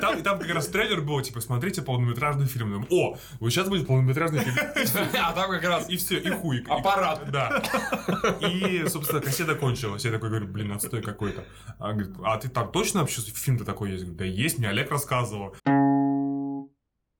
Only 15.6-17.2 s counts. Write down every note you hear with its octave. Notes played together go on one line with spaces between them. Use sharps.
C#3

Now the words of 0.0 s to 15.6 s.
И там, как раз трейлер был, типа, смотрите полнометражный фильм. О, вот сейчас будет полнометражный фильм. А там как раз И все, и хуй. Аппарат. Да. И, собственно, кассета кончилась. Я такой говорю, блин, отстой какой-то. А, говорит, а ты там точно вообще фильм-то такой есть? Я говорю, да есть, мне Олег рассказывал.